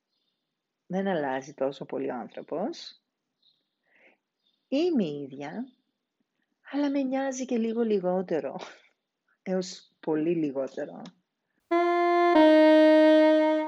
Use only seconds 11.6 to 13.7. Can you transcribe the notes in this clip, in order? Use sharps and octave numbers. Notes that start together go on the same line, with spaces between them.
F4
D#4